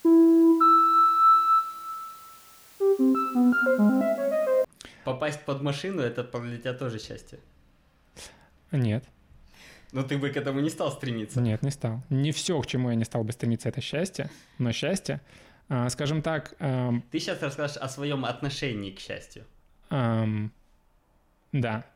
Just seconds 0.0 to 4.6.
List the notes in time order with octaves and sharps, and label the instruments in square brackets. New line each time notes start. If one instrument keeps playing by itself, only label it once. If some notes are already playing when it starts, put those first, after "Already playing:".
[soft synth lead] E4
E6
G4
C4
E6
B3
F6
C5
G#3
C4
E5
C#5
D#5
C5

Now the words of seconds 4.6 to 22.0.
Попасть под машину это для тебя тоже счастье. Нет, Но ты бы к этому не стал стремиться. нет, не стал. Не все, к чему я не стал бы стремиться, это счастье, но счастье, а, скажем так, ам, Ты сейчас расскажешь о своем отношении к счастью. ам, да,